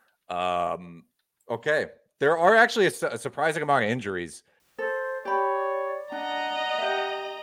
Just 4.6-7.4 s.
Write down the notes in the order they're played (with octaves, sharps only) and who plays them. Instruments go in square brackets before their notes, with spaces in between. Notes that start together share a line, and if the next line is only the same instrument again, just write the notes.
[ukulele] A4 [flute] C5
[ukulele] G4 B5 [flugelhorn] C#5 [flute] D5
[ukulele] D4 [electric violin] D#5 A#5 [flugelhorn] F#5
[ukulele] G4 E5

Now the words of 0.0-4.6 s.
Um, okay, there are actually a, a, surprising amount of injuries